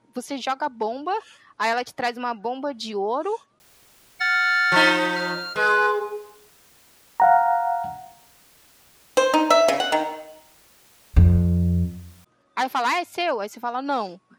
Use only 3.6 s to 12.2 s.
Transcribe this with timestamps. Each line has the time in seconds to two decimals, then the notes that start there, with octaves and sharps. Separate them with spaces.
4.20 F#5 F6 A6
4.72 F3 D#4
5.16 F6
5.56 G#3 B4
7.20 F5 F#5 A#5
9.17 C5
9.34 D#4
9.50 E5
9.68 C#3
9.80 F#5
9.92 D#3
11.16 F2